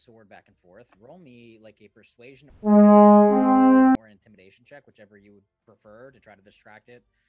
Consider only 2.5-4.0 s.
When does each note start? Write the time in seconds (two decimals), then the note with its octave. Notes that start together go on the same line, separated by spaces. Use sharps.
2.66 G#3
3.31 C4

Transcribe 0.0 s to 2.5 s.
sword back and forth. Roll me like a persuasion